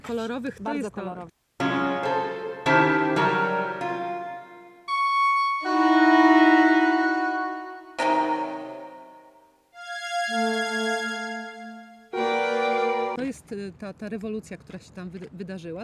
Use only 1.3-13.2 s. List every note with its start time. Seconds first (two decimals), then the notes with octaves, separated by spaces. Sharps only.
1.60 F#3 G#3 C#4 F4
2.03 A4 C5
2.66 D#3 C#4 E4 G4 C5 A5
3.16 F#3 G3 A#4
3.81 F4
4.88 C#6
5.65 D#4 E4 F#4
7.99 C3 D#3 E3 F#3
9.72 F5 G#6
10.28 A3
12.13 A#3 F#4 A#4 B4 D5 G5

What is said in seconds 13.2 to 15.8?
to jest e, ta, ta rewolucja, która się tam wyda- wydarzyła.